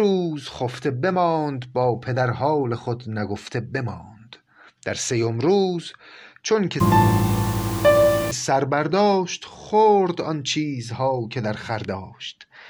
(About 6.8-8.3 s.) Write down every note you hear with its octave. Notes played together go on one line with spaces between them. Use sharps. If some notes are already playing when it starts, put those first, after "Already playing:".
Already playing: A1 G2 F3 C6
A5
D5